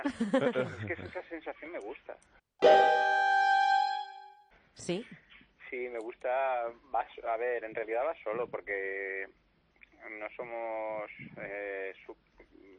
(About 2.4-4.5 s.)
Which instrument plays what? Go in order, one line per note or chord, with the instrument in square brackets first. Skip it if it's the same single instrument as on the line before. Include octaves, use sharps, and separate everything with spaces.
[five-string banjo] G4 B4 D#5 [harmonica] G5 G#5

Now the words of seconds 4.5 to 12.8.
Sí. Sí, me gusta. Vas, a ver, en realidad vas solo porque no somos, eh, sup-